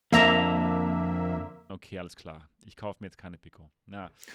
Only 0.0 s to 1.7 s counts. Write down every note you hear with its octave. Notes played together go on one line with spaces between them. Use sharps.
F2 D3 A#3 E5 A#5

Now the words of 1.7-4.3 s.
okay, alles klar, ich kaufe mir jetzt keine Pico. Ja,